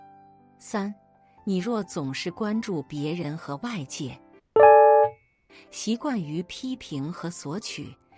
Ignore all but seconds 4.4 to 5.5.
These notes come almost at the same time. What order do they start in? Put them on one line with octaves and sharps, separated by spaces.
A4 D5 G#5